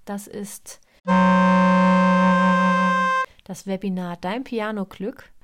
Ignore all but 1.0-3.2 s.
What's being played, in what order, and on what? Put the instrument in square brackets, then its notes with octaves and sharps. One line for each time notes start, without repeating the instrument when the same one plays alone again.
[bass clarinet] F#3 [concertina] C5